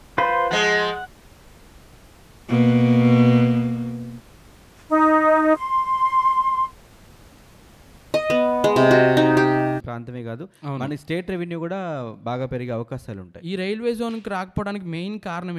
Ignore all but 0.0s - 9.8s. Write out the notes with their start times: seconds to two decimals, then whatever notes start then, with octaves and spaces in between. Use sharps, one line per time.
0.18 F4 B4 C5
0.51 F3 G#3 F#5
2.49 B2 A#3
4.90 D#4
5.56 C6
8.14 D#5
8.30 B3
8.64 G#3
8.76 C3
8.91 F#4
9.17 D#4
9.37 G4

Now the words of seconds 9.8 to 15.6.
ప్రాంతమే కాదు మన స్టేట్ రెవెన్యూ కూడా బాగా పెరిగే అవకాశాలు ఉంటాయి. ఈ రైల్వే జోన్కి రాకపోవడానికి మెయిన్ కారణం